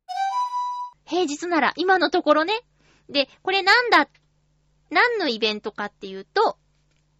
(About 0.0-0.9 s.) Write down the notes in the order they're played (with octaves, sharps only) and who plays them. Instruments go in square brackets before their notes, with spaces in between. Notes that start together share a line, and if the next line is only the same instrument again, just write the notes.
[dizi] F#5
G5
B5
B5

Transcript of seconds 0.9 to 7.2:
平日なら、今のところね。で、これなんだ、何のイベントかっていうと、